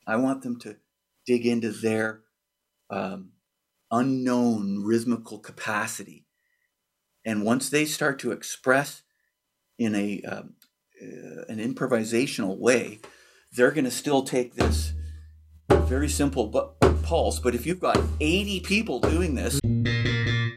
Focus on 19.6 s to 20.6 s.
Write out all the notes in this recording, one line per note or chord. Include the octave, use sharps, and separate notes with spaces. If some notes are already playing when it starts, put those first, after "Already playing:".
A#2
A#2
A#2
A#2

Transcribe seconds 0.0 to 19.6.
I want them to dig into their um, unknown rhythmical capacity. And once they start to express in a um, uh, an improvisational way, they're going to still take this very simple but pulse. But if you've got 80 people doing this,